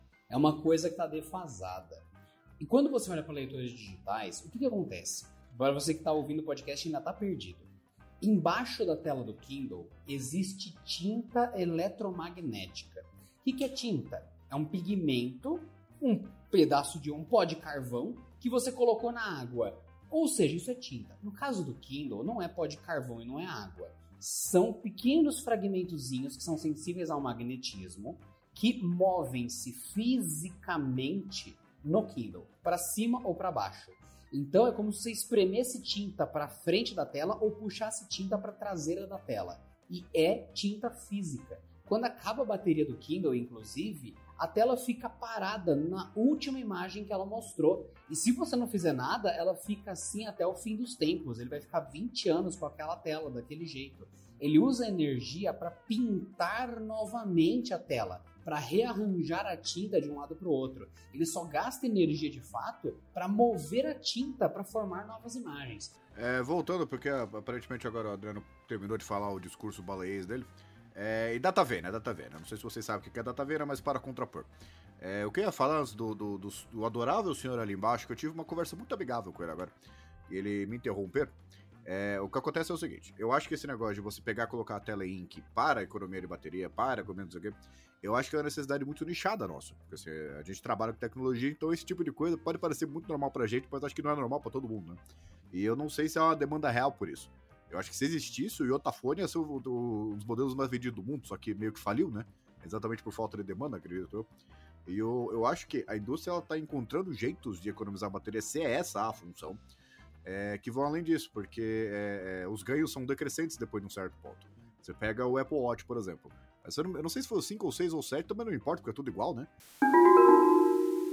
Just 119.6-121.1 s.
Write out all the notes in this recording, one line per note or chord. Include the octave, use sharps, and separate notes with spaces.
D4
F4
F#4
A#4
D#4